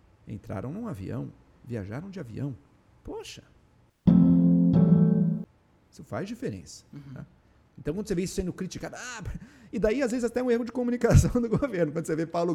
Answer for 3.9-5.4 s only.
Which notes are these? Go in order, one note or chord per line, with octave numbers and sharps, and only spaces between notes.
F3 A3 A#3 C4
E3 F#3 G3 A3